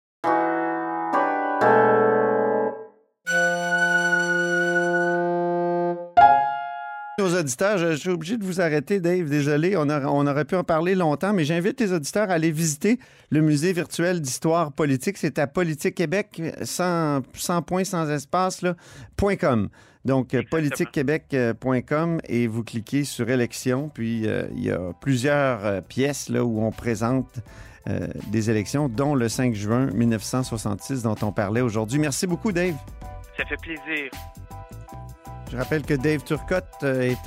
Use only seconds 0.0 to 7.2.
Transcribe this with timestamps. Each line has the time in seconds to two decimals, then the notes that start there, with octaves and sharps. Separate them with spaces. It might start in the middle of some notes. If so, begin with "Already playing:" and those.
0.24 E3 D#4 F#4
1.13 D4 G4 B4 C#5
1.61 B2 G#3 A3
3.27 F3 F#6
6.17 F5 G#5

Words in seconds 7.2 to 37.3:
nos auditeurs, je, je suis obligé de vous arrêter, Dave, désolé, on, a- on aurait pu en parler longtemps, mais j'invite les auditeurs à aller visiter le musée virtuel d'histoire politique. C'est à Politique Québec, sans, sans point, sans espace, là, point .com. Donc, politiquequebec.com et vous cliquez sur élections, puis il y a plusieurs pièces là où on présente euh, des élections, dont le 5 juin 1966 dont on parlait aujourd'hui. Merci beaucoup, Dave. Ça fait plaisir. Je rappelle que Dave Turcotte euh, est